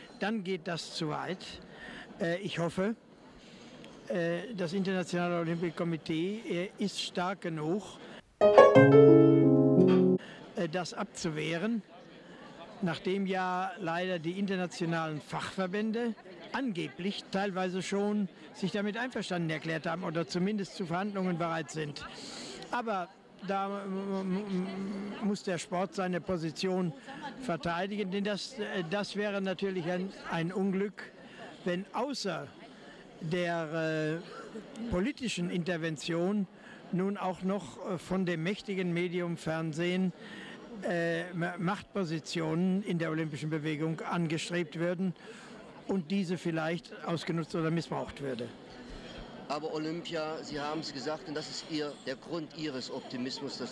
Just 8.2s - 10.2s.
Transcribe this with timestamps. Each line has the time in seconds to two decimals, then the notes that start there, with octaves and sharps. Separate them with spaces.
8.41 G#3 D#5
8.58 C#5
8.75 C#3 C5
8.92 A4
9.08 E4
9.43 C4
9.76 F#3